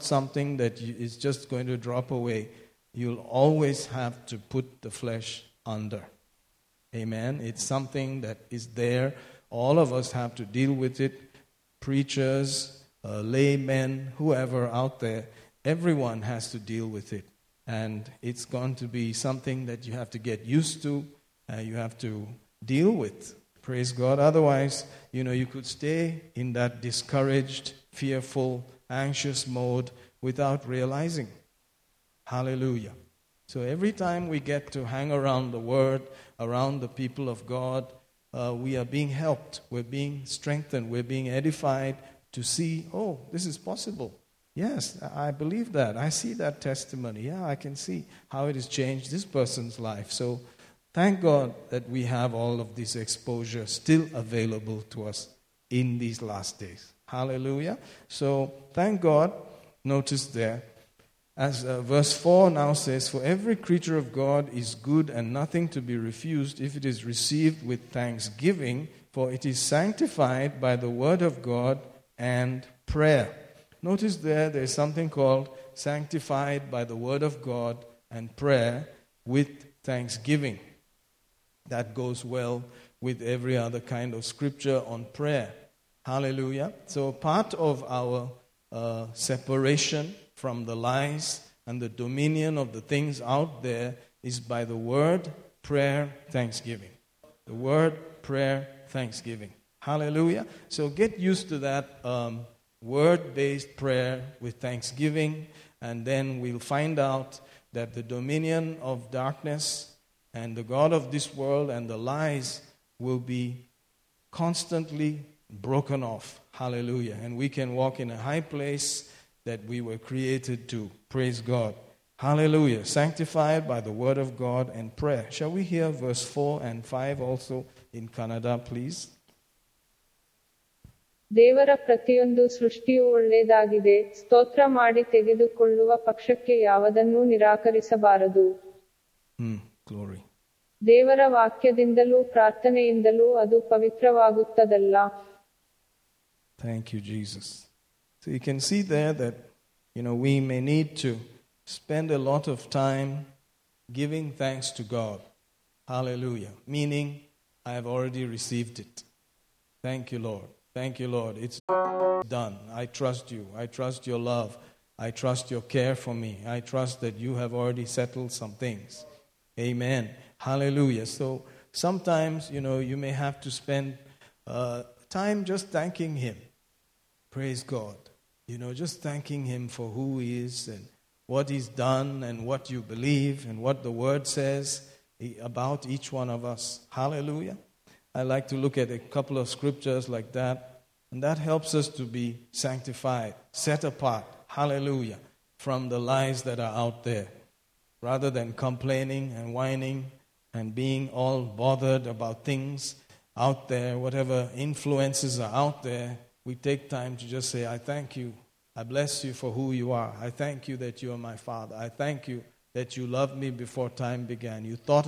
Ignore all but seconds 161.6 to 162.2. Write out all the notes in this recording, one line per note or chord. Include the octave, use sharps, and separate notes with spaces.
F#3
C#4
F#3